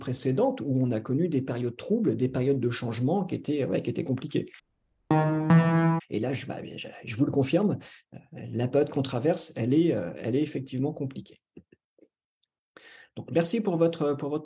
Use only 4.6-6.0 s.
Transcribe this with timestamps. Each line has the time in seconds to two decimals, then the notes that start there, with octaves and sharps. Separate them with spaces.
5.11 D#3
5.50 E3